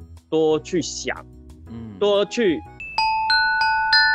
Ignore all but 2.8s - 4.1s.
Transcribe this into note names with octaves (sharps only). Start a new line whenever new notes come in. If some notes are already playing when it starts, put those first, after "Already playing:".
Already playing: E7
A5
F#6
A5
F#6 A6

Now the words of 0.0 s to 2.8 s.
多去想。嗯多去，